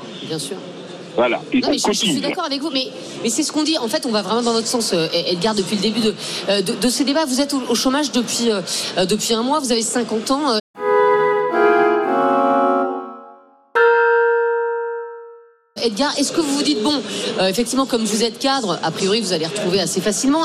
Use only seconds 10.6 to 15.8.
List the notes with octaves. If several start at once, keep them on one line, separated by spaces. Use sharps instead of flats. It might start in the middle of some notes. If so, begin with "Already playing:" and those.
G#4 B4
A#3 E4 F4 G#4 G5
A#3 C4 C#4 F#4
A#4 A#5 E6 F6 G6 A6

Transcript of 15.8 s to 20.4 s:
Edgar, est-ce que vous vous dites, bon, euh, effectivement, comme vous êtes cadre, a priori, vous allez retrouver assez facilement.